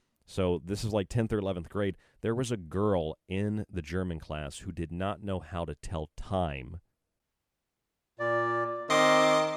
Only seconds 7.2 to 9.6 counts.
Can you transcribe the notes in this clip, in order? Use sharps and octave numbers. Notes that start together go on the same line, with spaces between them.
A#2 D5
D#3 C4 D#5 C6 D6